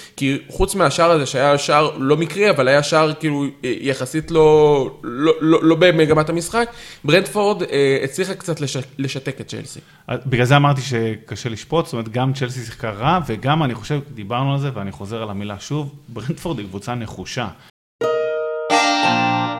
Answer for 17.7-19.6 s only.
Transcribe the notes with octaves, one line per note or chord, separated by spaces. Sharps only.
A#4 D#5
A#3 D4 G5
A#2 F3 A5